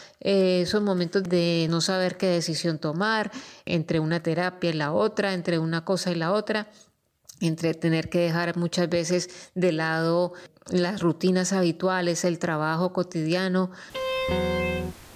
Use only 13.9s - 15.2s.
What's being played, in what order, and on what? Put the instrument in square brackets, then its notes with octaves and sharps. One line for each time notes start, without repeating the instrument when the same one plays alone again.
[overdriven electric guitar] C5
[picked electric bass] E2 F#3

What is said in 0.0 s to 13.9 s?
eh, esos momentos de no saber qué decisión tomar entre una terapia y la otra, entre una cosa y la otra entre tener que dejar muchas veces de lado las rutinas habituales, el trabajo cotidiano